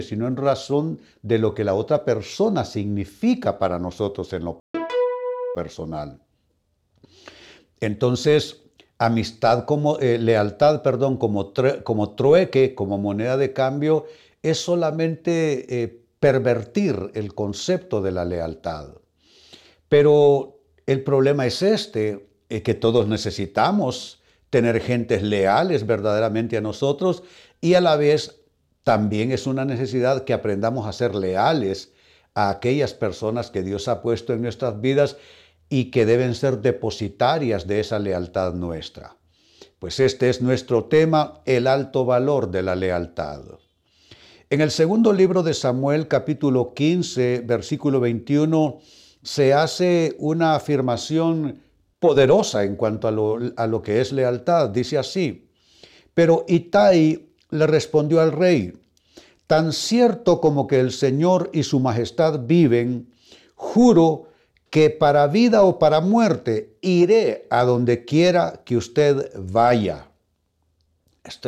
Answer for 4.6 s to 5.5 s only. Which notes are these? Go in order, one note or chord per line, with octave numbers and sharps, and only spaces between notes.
E4
B4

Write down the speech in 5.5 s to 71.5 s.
personal. Entonces, amistad como eh, lealtad, perdón, como, como trueque, como moneda de cambio, es solamente eh, pervertir el concepto de la lealtad. Pero el problema es este, eh, que todos necesitamos tener gentes leales verdaderamente a nosotros y a la vez también es una necesidad que aprendamos a ser leales a aquellas personas que Dios ha puesto en nuestras vidas y que deben ser depositarias de esa lealtad nuestra. Pues este es nuestro tema, el alto valor de la lealtad. En el segundo libro de Samuel, capítulo 15, versículo 21, se hace una afirmación poderosa en cuanto a lo, que es lealtad. Dice así, pero Itai le respondió al rey, tan cierto como que el Señor y su majestad viven, juro que para vida o para muerte iré a donde quiera que usted vaya. Esto